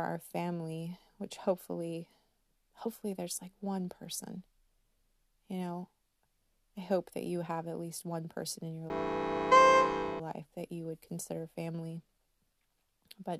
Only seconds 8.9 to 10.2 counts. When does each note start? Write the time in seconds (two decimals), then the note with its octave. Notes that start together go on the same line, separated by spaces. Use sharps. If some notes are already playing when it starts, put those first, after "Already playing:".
Already playing: G2 E3 A3
9.51 C5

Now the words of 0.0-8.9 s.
our family, which hopefully hopefully there's like one person. You know, I hope that you have at least one person in your